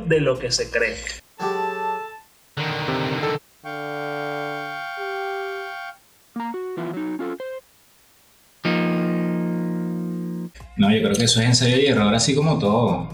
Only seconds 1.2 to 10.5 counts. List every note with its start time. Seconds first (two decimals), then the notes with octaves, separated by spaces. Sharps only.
1.40 F#3 G#3 G4 A4 A5
2.57 D3 D#3
2.88 C3
3.23 A4
3.65 D3 F5 G5 C#6
4.99 G4
6.36 A#3 A#5
6.54 F#4
6.77 E3 F3 B3 E4 F4
6.93 F#3 D#4
7.19 C#4 F4 G#4 A4
7.40 C5
8.65 F3 A#3 D#4